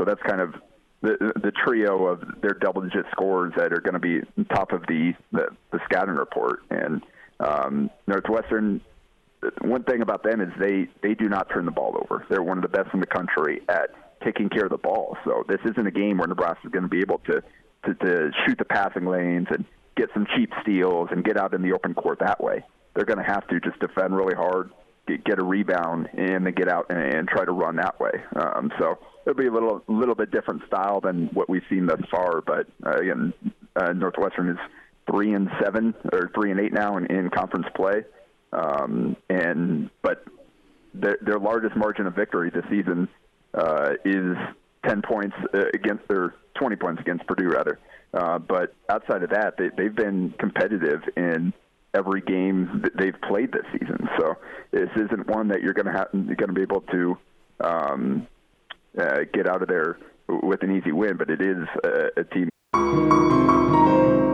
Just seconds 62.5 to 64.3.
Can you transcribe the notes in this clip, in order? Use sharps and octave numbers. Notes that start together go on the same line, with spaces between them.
C#2 C#6
D#3
C#2 C#6
C3 C6
C#2 C#6
D#3
A#5
C#2 C5
C3